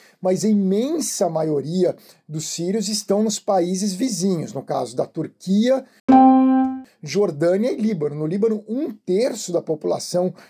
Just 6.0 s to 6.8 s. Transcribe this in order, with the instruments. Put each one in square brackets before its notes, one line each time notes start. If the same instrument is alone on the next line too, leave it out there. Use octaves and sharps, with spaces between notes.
[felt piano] C4 G5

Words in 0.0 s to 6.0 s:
mas a imensa maioria dos sírios estão nos países vizinhos, no caso da Turquia,